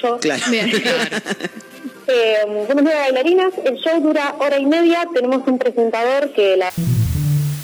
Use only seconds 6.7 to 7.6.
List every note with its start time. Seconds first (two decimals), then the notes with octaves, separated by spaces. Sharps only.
6.77 E3
6.87 B2
6.96 A2
7.05 E2
7.15 D3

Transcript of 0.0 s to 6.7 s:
yo. Claro. Bien. Eh, somos nueve bailarinas, el show dura hora y media, tenemos un presentador que la